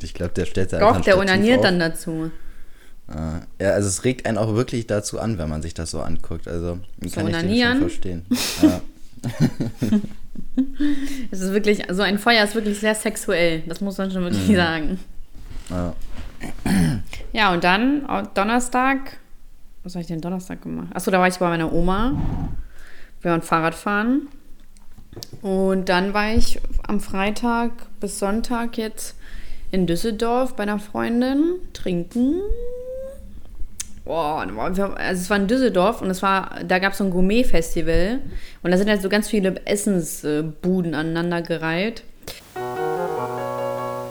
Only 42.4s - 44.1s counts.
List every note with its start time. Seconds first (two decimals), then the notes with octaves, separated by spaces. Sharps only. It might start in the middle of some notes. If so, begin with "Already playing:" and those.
42.56 B2 F#4
42.76 D#3 F#4
42.97 F3 G#4
43.07 D#3
43.17 B2 A#4
43.28 B2
43.38 C#5
43.58 C#5
43.78 C#5